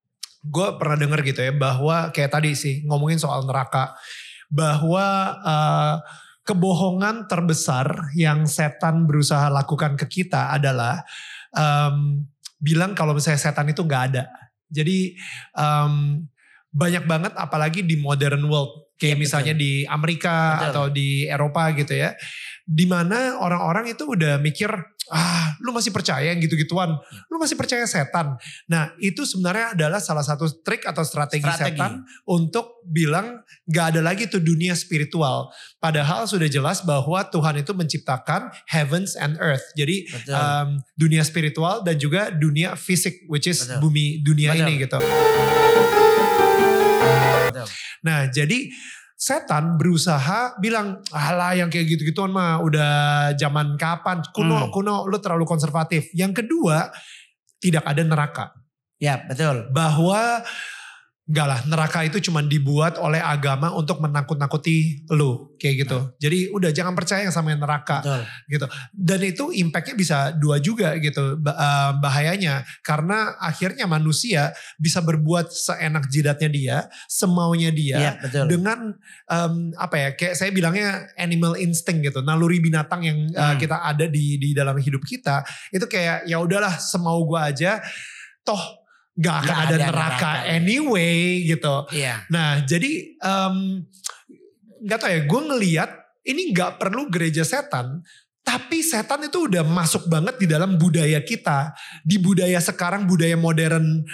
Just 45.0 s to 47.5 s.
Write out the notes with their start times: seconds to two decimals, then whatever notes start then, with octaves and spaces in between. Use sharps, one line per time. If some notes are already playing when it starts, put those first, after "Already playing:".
Already playing: C#2 A#4
45.11 A#4
45.19 A4
45.34 C#2
45.48 A#4
45.56 A4
45.63 A#4
45.75 G3 A#4
45.92 G#4
45.97 A4
46.17 G3
46.38 G4
46.58 A3 G4
46.80 G#4
47.00 C2 A#4
47.22 B4
47.33 D5